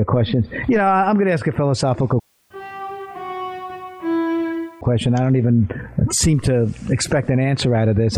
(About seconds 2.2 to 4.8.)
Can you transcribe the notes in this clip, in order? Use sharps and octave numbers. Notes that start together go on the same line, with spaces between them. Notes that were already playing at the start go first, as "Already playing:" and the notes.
G4
F#4
E4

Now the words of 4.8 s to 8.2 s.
question. I don't even seem to expect an answer out of this.